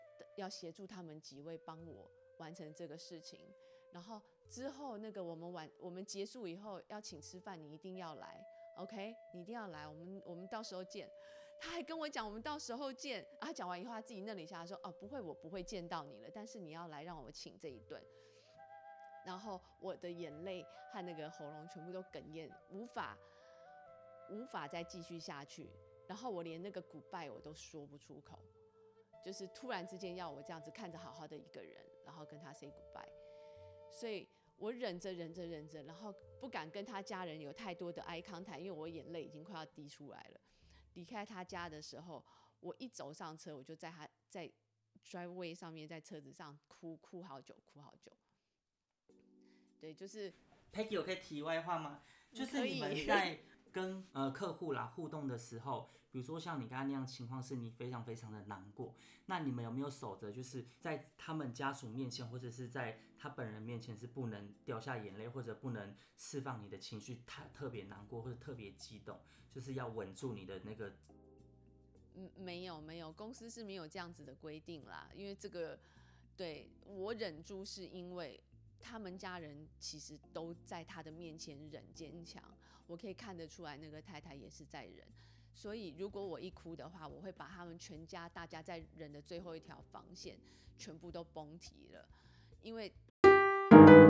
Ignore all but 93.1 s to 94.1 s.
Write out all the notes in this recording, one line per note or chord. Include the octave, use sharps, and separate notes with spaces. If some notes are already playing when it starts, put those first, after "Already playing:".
G4
G#1 G2 D#3 G#3 A#4
B4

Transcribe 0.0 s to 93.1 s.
要协助他们几位帮我完成这个事情。然后之后那个我们晚我们结束以后要请吃饭，你一定要来，OK？你一定要来，我们我们到时候见。他还跟我讲我们到时候见啊。讲完以后他自己愣了一下，说：“哦，不会，我不会见到你了，但是你要来让我请这一顿。”然后我的眼泪和那个喉咙全部都哽咽，无法无法再继续下去。然后我连那个 goodbye 我都说不出口，就是突然之间要我这样子看着好好的一个人，然后跟他 say goodbye，所以 我忍着忍着忍着，然后不敢跟他家人有太多的 eye contact，因为我眼泪已经快要滴出来了。离开他家的时候，我一走上车，我就在他在 driveway 上面，在车子上哭哭好久，哭好久。对，就是 Peggy，我可以题外话吗？就是你们在。跟呃客户啦互动的时候，比如说像你刚刚那样情况，是你非常非常的难过。那你们有没有守着，就是在他们家属面前，或者是在他本人面前，是不能掉下眼泪，或者不能释放你的情绪，太特别难过或者特别激动，就是要稳住你的那个。嗯，没有没有，公司是没有这样子的规定啦。因为这个，对我忍住是因为。他们家人其实都在他的面前忍坚强，我可以看得出来，那个太太也是在忍。所以如果我一哭的话，我会把他们全家大家在忍的最后一条防线全部都崩提了。因为